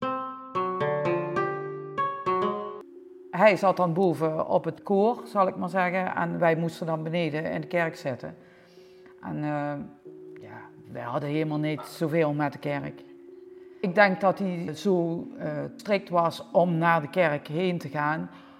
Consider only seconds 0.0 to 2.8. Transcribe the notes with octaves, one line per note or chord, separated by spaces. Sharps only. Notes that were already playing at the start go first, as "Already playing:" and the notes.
C4
F#3
D3
F3
G4
C#5
F#3
G#3